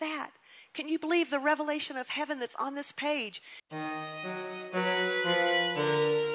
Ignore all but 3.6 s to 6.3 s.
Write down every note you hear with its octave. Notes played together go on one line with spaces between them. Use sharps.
D#3 D#5
F#3
F#3 B4
F3
D3 A#4